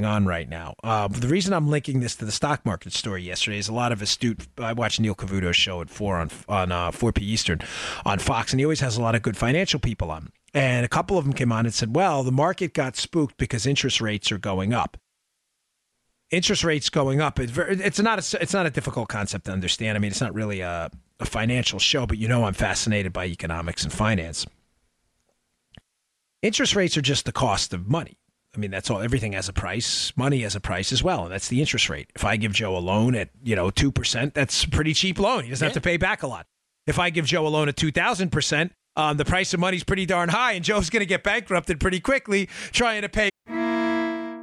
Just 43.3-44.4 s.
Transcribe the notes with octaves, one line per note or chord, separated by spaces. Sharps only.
A#3 E4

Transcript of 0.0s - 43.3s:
on right now. Uh, the reason I'm linking this to the stock market story yesterday is a lot of astute. I watched Neil Cavuto's show at four on on uh, four p Eastern on Fox, and he always has a lot of good financial people on. And a couple of them came on and said, well, the market got spooked because interest rates are going up. Interest rates going up. It's, not a, it's not a difficult concept to understand. I mean, it's not really a a financial show, but you know I'm fascinated by economics and finance. Interest rates are just the cost of money. I mean, that's all. Everything has a price. Money has a price as well, and that's the interest rate. If I give Joe a loan at you know two percent, that's a pretty cheap loan. He doesn't have to pay back a lot. If I give Joe a loan at two thousand percent, um, the price of money's pretty darn high, and Joe's going to get bankrupted pretty quickly trying to pay